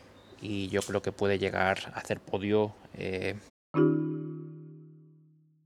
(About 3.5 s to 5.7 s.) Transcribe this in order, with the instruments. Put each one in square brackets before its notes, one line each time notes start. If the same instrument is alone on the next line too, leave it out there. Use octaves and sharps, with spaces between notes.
[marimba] D#3 C#4 D#4 F4 G4